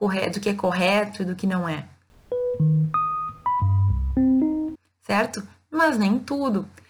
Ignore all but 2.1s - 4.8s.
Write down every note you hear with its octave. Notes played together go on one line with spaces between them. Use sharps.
B4
D#3
D#6
B5
G2
C2
C4
D#4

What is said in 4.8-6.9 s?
certo? Mas nem tudo.